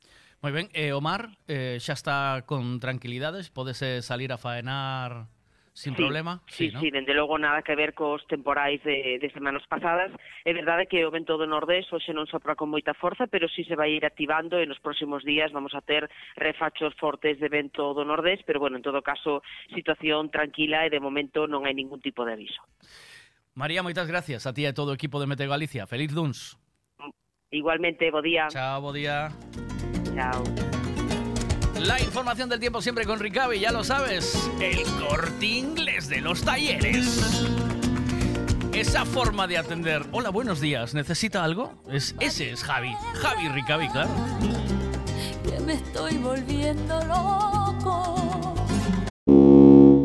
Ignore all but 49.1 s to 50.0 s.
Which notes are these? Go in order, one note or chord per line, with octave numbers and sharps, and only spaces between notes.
C#2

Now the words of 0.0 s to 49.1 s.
Moi ben, eh, e o mar eh, xa está con tranquilidades, podese salir a faenar sin sí, problema? Sí, sí, ¿no? sí, dende logo nada que ver cos temporais de, de semanas pasadas. É verdade que o vento do nordés hoxe non sopra con moita forza, pero sí se vai ir activando e nos próximos días vamos a ter refachos fortes de vento do nordés, pero bueno, en todo caso, situación tranquila e de momento non hai ningún tipo de aviso. María, moitas gracias a ti e todo o equipo de Mete Galicia. Feliz luns. Igualmente, bo día. Chao, bo día. Chao. La información del tiempo siempre con Ricavi, ya lo sabes. El corte inglés de los talleres. Esa forma de atender. Hola, buenos días. ¿Necesita algo? Es, ese es Javi. Javi Ricavi, claro. que me estoy volviendo loco.